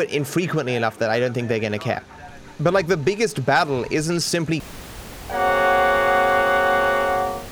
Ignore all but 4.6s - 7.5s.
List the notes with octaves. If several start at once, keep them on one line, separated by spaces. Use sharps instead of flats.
A#3 C4 F#4 G#4 C#5 F#5